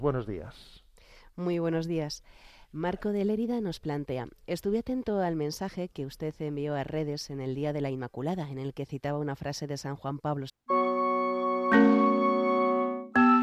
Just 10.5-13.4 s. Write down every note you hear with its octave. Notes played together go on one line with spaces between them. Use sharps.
F#3 B3 C#6
A3 C#4 A#4
B3 G4 A5 E6